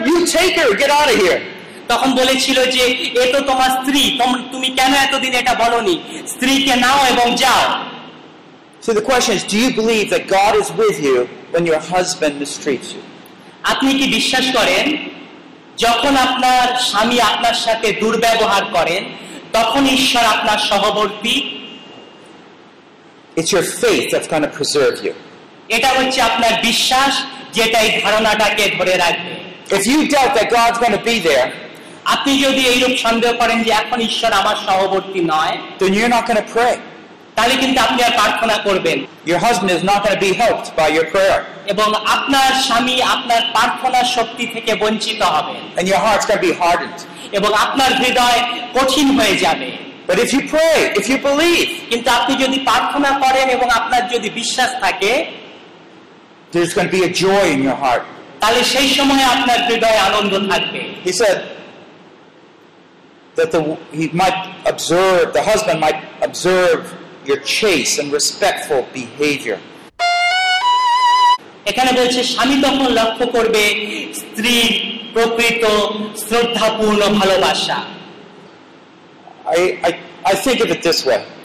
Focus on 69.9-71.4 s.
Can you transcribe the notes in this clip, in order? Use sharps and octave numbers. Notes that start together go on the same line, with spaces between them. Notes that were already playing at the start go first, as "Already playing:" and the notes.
F5
F#5
B5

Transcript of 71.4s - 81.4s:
এখানে বলছে স্বামী তখন লক্ষ্য করবে স্ত্রীর প্রকৃত শ্রদ্ধাপূর্ণ ভালোবাসা I, I, I think of it this way